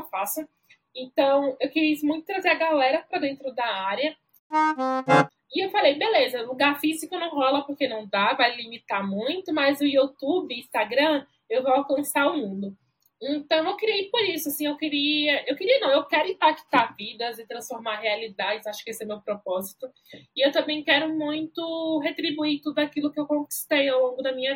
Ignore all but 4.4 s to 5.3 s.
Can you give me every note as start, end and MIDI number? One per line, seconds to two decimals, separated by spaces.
4.53 4.71 63
4.78 4.99 60
5.09 5.20 50
5.09 5.20 52
5.09 5.20 60
5.09 5.20 61
5.09 5.20 72
5.09 5.20 77